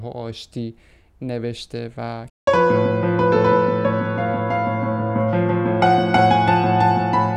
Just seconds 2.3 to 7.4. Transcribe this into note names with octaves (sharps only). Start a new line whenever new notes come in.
C#5
F3 B4
A2
A2
F3
A2 B4
A2 A4
B4
A2
A2
A2 C#5
A2
A2 F5
A2
A2 F5
A2
A2
A2
A2
F3
F3
A2
F3 F#5
A2
A2 F#5
A2 G#5
F3 A5
A2
F3 A5
A2
A2 B5